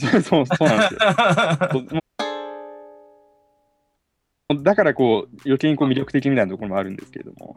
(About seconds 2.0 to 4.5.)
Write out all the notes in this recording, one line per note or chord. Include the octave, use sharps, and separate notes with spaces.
D4 G#4 A4 C5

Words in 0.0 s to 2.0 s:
そうそうなんですよ。